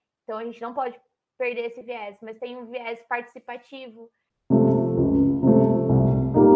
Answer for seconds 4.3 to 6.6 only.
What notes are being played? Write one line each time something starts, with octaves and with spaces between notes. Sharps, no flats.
C3 F3 A3
C#2
C3 F3 A3
C2
A#2 G3 A#3 D#4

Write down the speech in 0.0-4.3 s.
Então a gente não pode perder esse viés, mas tem um viés participativo,